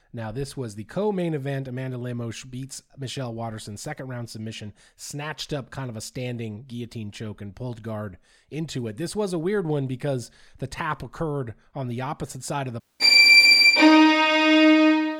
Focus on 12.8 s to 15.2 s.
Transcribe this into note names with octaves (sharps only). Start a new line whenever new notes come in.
D7
D#4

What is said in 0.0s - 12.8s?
Now, this was the co main event. Amanda Lemos beats Michelle Waterson, second round submission, snatched up kind of a standing guillotine choke and pulled guard into it. This was a weird one because the tap occurred on the opposite side of the